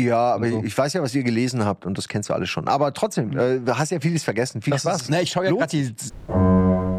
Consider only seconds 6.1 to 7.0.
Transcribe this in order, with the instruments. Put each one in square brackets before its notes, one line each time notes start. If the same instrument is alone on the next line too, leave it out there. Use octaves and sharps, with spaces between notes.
[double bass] F#2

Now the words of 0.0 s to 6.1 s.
Ja, aber so. ich weiß ja, was ihr gelesen habt und das kennst du alles schon. Aber trotzdem, äh, du hast ja vieles vergessen. Viel Das Spaß. ist- Na, ich schaue ja gerade die